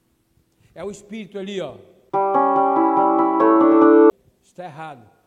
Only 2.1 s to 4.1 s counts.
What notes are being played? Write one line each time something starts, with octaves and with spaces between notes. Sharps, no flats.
G3
C#4
G3
E4
G3
E4
A3 C#5
D4
A4
D4